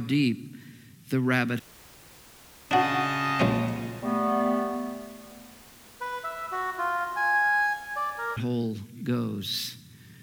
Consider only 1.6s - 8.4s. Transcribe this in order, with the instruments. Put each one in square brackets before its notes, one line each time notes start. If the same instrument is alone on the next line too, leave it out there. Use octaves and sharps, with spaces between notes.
[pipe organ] C#3 D#5 A5 [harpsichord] D4 F#4
[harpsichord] A#1 G#3 C#4
[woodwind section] G3 A3 B3
[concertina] B4
E5
F#4
F4
G#5
D5
A#4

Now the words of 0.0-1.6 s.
deep the rabbit